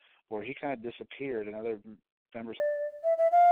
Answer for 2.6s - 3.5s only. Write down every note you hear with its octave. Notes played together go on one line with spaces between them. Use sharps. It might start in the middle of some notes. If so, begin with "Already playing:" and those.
Already playing: D5
E5
E5
F5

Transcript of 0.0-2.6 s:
where he kind of disappeared, and other members